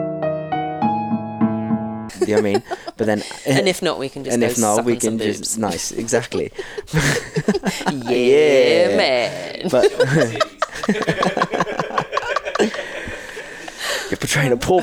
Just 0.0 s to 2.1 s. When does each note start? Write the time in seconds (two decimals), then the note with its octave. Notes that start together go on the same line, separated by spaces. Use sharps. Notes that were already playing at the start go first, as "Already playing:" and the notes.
Already playing: D#3 F#3 E5
0.22 D#3 D#5
0.52 D#3 F#5
0.82 A2 G#5
1.11 A2
1.41 A2
1.70 A2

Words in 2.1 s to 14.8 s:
do you know what i mean? But then and if not, we can just and if not we can just nice exactly. Yeah, Yeah. man. but portraying a poor